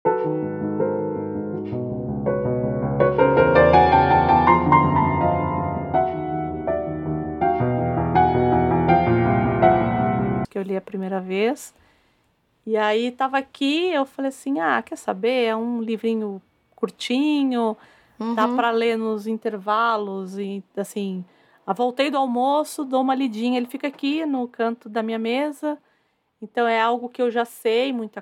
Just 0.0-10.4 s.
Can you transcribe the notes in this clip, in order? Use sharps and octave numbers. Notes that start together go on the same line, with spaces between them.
F#3 A4 B4
D#3
G#2
G#2
F#3 A#4 C5
D#3
G#2
G#2
F#3
B2
C#2
C#2
F#3 B4 C#5
B2
C#2
C#2
F#3 B4 C#5
C#3 A#4 C5
E2 A#4 C5
E2 C5 D5
F#3 F#5 G#5
C#3 G5 A5
E2 G5 A5
E2 G5 A5
F3 A#5 C6
D3
A#5 C6
F#2
A5 B5
F#2
F3 D#5 F5
D3
F#2
F#2
F#3 E5 F#5
D#3
D#2
D#2
F#3 D5 E5
D#3
D#2
D#2
F#3 F5 G5
B2
E2
E2
F#3 F#5 G#5
B2
E2
E2
F3 F5 G5
A#2
C2
C2
F3 E5 F#5
A#2
C2
C2